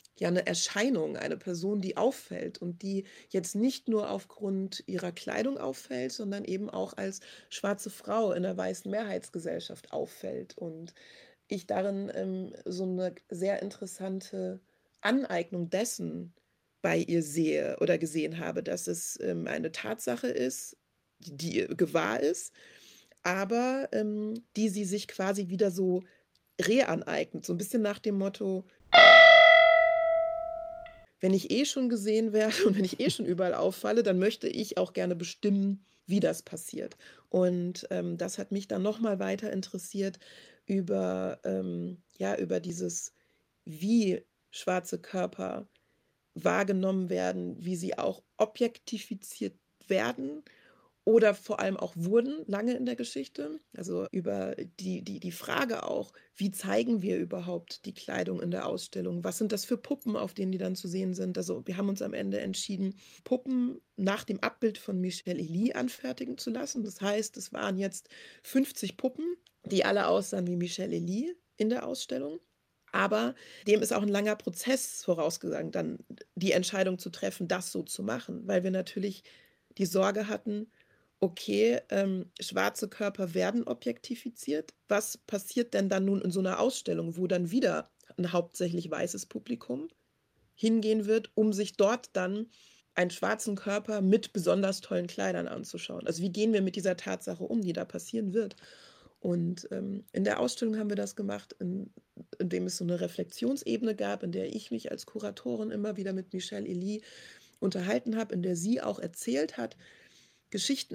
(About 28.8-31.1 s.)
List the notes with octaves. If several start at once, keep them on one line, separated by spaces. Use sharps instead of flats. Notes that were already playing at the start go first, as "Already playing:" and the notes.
E5 F5